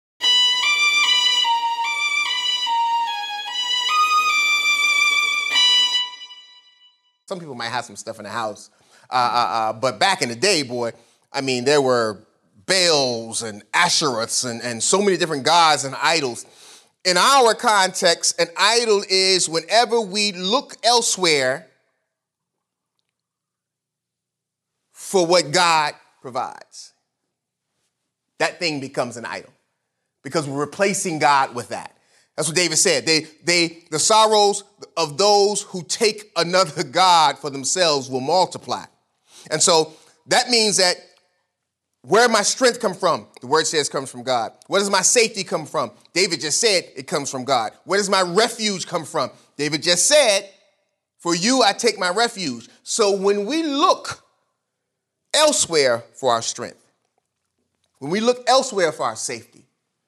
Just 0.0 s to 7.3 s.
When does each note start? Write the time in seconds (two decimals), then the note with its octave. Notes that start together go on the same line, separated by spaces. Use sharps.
0.21 B5
0.63 D6
1.03 B5
1.44 A#5
1.84 D6
2.25 B5
2.66 A#5
3.07 G#5
3.48 B5
3.88 D#6
4.29 D6
5.51 B5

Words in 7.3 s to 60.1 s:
Some people might have some stuff in the house. Uh, uh, uh, but back in the day, boy, I mean, there were Baals and Ashereths and, and so many different gods and idols. in our context, an idol is whenever we look elsewhere for what God provides. That thing becomes an idol because we're replacing God with that. That's what David said. They, they, the sorrows of those who take another God for themselves will multiply. And so that means that where my strength come from? The word says comes from God. Where does my safety come from? David just said it comes from God. Where does my refuge come from? David just said, for you I take my refuge. So when we look elsewhere for our strength, when we look elsewhere for our safety,